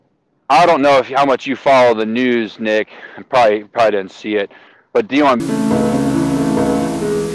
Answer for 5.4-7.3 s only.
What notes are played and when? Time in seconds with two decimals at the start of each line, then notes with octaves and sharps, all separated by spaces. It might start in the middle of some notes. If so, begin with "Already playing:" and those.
Already playing: C#3 E3
5.49 A3
5.71 C#2
5.93 C#3
6.14 E3
6.36 A3
6.57 C#2
6.79 E3
7.01 G#3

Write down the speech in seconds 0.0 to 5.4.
I don't know if how much you follow the news, Nick. Probably probably didn't see it, but D1